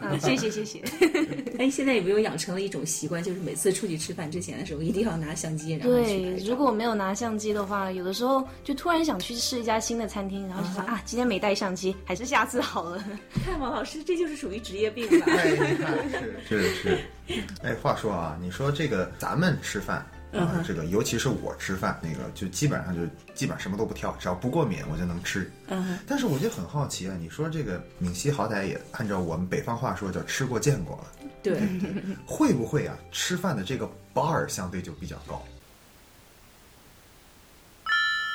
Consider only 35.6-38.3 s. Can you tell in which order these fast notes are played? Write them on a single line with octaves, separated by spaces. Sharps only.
E6 A6 F6